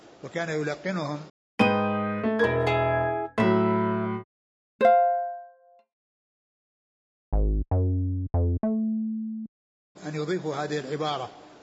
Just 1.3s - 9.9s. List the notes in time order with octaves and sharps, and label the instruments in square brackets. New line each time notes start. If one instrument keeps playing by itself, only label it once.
[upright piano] G#2 B4 D#7 [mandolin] G5 D#6
[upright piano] A3
[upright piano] E1 G#6 [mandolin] E4 A#4
[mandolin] E4 G#4
[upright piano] A2 F#3 [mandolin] E5 B5
[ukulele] C5 F5
[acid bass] G#1
F#2
F2
A3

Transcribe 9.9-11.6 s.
أن يضيفوا هذه العبارة